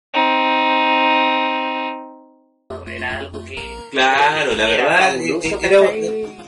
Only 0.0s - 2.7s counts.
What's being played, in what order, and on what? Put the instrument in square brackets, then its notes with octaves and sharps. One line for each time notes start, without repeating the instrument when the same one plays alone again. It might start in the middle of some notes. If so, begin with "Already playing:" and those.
[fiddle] C4 D#4